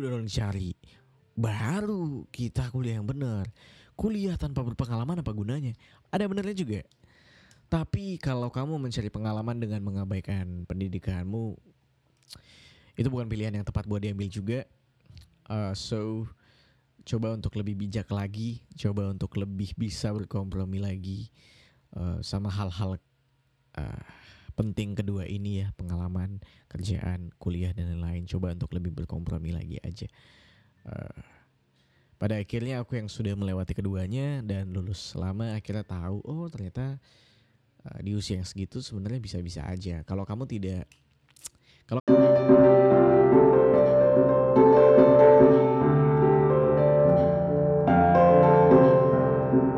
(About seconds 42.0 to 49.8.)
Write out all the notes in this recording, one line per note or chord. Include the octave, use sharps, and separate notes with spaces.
C3 D5
D5
C3
G4
C2 F4
G4
C3 A4
C5
C2 D5
C5
C3
C5
C3 A4
D5
C5
C3 D5
A4
C3
D2
D2 G4
C5
D2
D5
F2
D3
F2 F5
C5
D3
A4
C3 C5
C2
C3